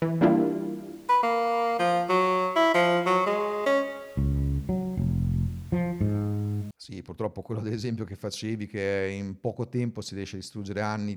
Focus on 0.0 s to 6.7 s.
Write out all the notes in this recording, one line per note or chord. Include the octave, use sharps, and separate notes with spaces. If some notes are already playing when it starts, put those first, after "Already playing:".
E3
G3 A#3 D4 E4 F4 G4
B4
A#3
F3
F#3
E4
F3
F#3
G#3
C#4
C#2
F#3
F1
F3
G#2